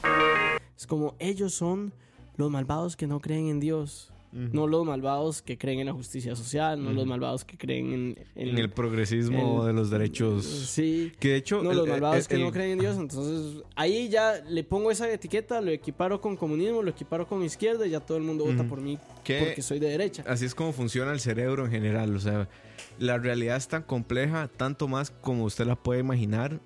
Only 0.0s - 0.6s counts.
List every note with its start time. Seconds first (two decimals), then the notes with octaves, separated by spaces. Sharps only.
0.04 D#3 A#3 D#4 C#5
0.20 A#4
0.36 G#4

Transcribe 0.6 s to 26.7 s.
Es como ellos son los malvados que no creen en Dios. No los malvados que creen en la justicia social, no los malvados que creen en, en, el progresismo de los derechos. Sí. Que de hecho. No, los malvados que no creen en Dios. Entonces, ahí ya le pongo esa etiqueta, lo equiparo con comunismo, lo equiparo con izquierda y ya todo el mundo vota por mí porque soy de derecha. Así es como funciona el cerebro en general. O sea, la realidad es tan compleja, tanto más como usted la puede imaginar.